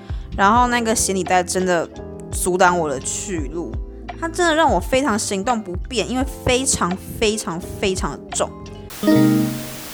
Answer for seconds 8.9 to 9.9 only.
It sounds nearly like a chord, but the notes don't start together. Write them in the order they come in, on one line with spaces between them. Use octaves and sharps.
G#3 D#4 A#3 C3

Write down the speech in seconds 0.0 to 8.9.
然后那个行李袋真的阻挡我的去路，它真的让我非常行动不便，因为非常非常非常的重。